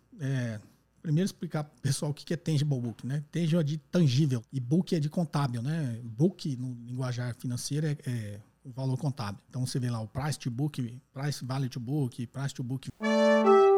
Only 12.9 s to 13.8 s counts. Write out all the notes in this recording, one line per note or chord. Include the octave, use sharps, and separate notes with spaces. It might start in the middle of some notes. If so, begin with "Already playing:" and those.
A3 D5
G4 E5